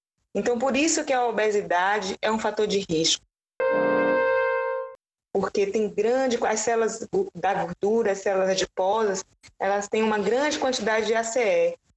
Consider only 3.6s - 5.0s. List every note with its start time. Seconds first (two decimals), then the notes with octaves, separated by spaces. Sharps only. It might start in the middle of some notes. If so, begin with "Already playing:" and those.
Already playing: A#4 C5
3.69 D3 F3 G#3 B3 D4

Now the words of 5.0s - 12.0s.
porque tem grande, as células da gordura, as células adiposas, elas têm uma grande quantidade de ACE,